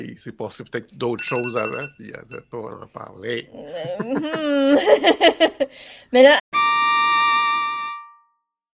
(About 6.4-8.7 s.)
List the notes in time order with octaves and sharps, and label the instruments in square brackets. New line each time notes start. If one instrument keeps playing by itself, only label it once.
[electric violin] A#5 D6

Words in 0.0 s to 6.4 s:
il s'est passé peut-être d'autres choses avant, puis il n'avait pas à en parler. Mais là,